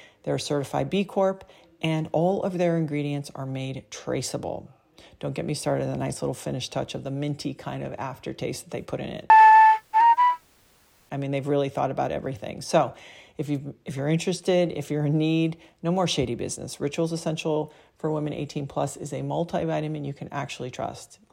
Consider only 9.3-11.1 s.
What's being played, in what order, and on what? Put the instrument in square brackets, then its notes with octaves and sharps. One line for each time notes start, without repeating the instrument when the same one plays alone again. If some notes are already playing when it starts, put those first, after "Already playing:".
Already playing: [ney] A5
A5
A#5
B5